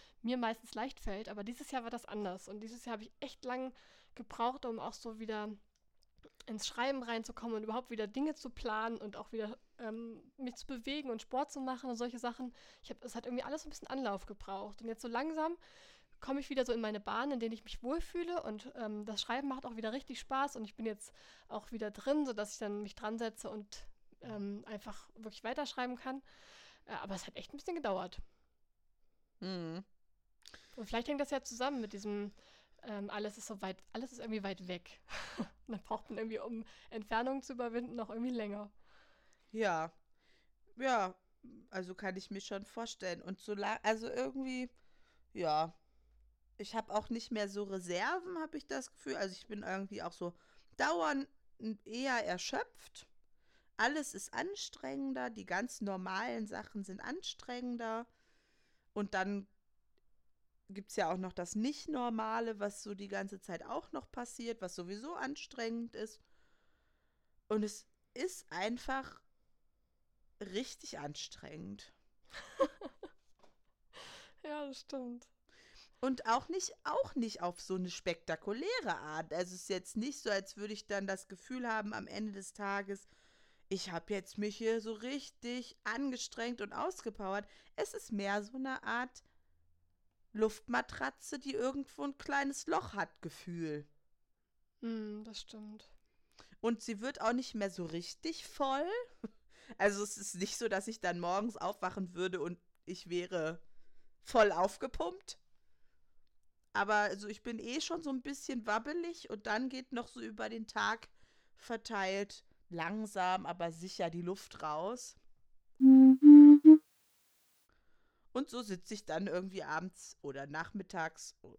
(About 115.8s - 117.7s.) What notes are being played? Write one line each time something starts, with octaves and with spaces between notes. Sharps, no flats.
C4
D4
D#4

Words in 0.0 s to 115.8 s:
mir meistens leicht fällt. Aber dieses Jahr war das anders. Und dieses Jahr habe ich echt lang gebraucht, um auch so wieder ins Schreiben reinzukommen und überhaupt wieder Dinge zu planen und auch wieder ähm, mich zu bewegen und Sport zu machen und solche Sachen. Ich habe, es hat irgendwie alles ein bisschen Anlauf gebraucht. Und jetzt so langsam komme ich wieder so in meine Bahn, in denen ich mich wohlfühle und ähm, das Schreiben macht auch wieder richtig Spaß und ich bin jetzt auch wieder drin, sodass ich dann mich dran setze und ähm, einfach wirklich weiterschreiben kann. Äh, aber es hat echt ein bisschen gedauert. Mhm. Und vielleicht hängt das ja zusammen mit diesem, ähm, alles ist so weit, alles ist irgendwie weit weg. dann braucht man irgendwie, um Entfernungen zu überwinden, noch irgendwie länger. Ja. Ja, also kann ich mir schon vorstellen. Und so lang, also irgendwie, ja, ich habe auch nicht mehr so Reserven, habe ich das Gefühl. Also ich bin irgendwie auch so dauernd eher erschöpft. Alles ist anstrengender, die ganz normalen Sachen sind anstrengender. Und dann gibt es ja auch noch das Nicht-Normale, was so die ganze Zeit auch noch passiert, was sowieso anstrengend ist. Und es ist einfach richtig anstrengend. ja, das stimmt. Und auch nicht, auch nicht auf so eine spektakuläre Art. Also es ist jetzt nicht so, als würde ich dann das Gefühl haben, am Ende des Tages, ich habe jetzt mich hier so richtig angestrengt und ausgepowert. Es ist mehr so eine Art Luftmatratze, die irgendwo ein kleines Loch hat, Gefühl. Mm, das stimmt. Und sie wird auch nicht mehr so richtig voll. Also es ist nicht so, dass ich dann morgens aufwachen würde und ich wäre voll aufgepumpt. Aber also ich bin eh schon so ein bisschen wabbelig und dann geht noch so über den Tag verteilt langsam, aber sicher die Luft raus.